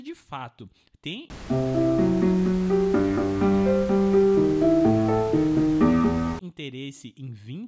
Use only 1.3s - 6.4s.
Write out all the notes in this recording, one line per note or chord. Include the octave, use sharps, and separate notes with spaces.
C3
E4
F#3
F#3
F#3
G4
G2
G2
G3
C5
G3
G4
D#3
E4
A2
A4
D#3
D#3
E2
E2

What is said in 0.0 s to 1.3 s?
de fato tem